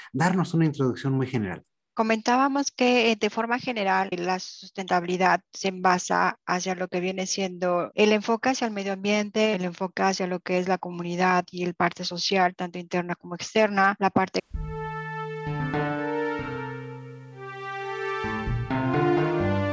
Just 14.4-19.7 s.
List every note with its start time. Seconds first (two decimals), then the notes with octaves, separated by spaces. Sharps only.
14.53 D#3 A4
15.46 D3
15.60 C3
15.73 D3
15.92 A#4
16.39 C3
17.31 G4
17.77 A4
18.24 A2
18.47 A#2
18.70 C3 F4
18.93 D3
19.16 D#3 D4
19.40 G2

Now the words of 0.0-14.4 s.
darnos una introducción muy general. Comentábamos que eh, de forma general la sustentabilidad se basa hacia lo que viene siendo el enfoque hacia el medio ambiente, el enfoque hacia lo que es la comunidad y el parte social, tanto interna como externa, la parte